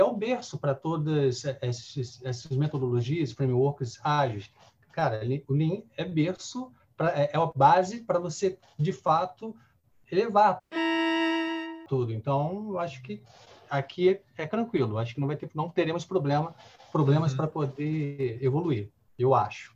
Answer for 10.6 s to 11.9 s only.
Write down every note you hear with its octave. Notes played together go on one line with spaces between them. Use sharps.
E4 A#5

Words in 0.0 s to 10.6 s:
é o berço para todas essas, essas, metodologias, frameworks ágeis. Cara, o Lean é berço, pra, é, é a base para você, de fato, elevar